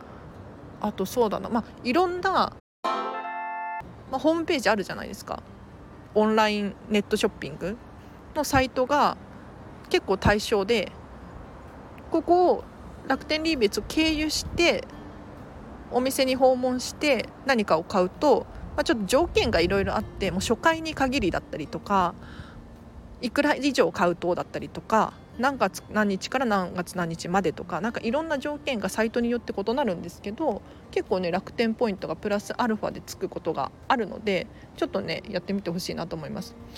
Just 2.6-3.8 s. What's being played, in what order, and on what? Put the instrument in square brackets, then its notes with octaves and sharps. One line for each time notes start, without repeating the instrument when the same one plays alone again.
[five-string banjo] F3 A3 C4
[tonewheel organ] G4 B4
A4 C5
F5 A5
F5 A5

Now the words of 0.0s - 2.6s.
あとそうだな。まあいろんな、